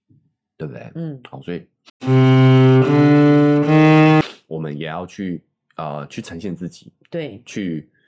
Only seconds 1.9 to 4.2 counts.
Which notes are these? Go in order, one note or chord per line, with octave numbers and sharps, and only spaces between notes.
C3
D3
D#3